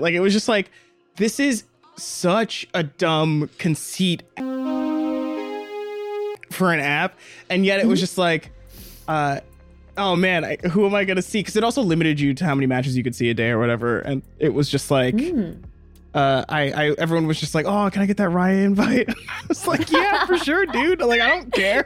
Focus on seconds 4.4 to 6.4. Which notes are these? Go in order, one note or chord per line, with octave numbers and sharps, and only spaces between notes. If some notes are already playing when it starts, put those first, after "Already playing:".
Already playing: C4
D#4
G#4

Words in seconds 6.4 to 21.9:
for an app, and yet it was just like, uh, oh man, I, who am I gonna see? Because it also limited you to how many matches you could see a day or whatever, and it was just like. Mm. Uh, I, I, everyone was just like, "Oh, can I get that Raya invite?" I was like, "Yeah, for sure, dude." Like, I don't care.